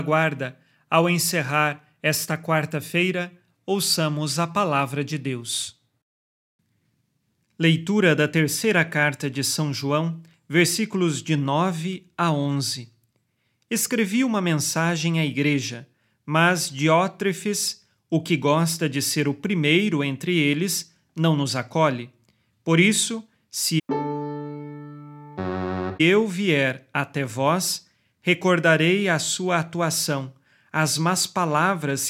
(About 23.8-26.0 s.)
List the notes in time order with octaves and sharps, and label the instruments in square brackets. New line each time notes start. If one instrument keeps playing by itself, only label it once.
[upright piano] D3 A4
[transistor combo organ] F#2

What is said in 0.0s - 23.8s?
guarda, ao encerrar esta quarta-feira, ouçamos a palavra de Deus. Leitura da terceira carta de São João, versículos de 9 a 11. Escrevi uma mensagem à igreja, mas Diótrefes, o que gosta de ser o primeiro entre eles, não nos acolhe. Por isso, se